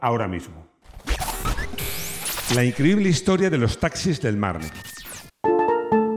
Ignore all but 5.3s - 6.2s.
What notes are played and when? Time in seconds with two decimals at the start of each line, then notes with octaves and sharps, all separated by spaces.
5.44 D4 A4 A5
5.48 F4
5.59 A5
5.68 A#4 A#5
5.92 A3 A4 A5